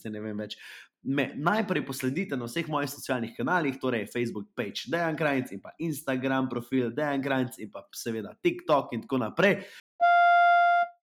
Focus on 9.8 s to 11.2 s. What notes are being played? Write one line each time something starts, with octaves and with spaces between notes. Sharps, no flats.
F5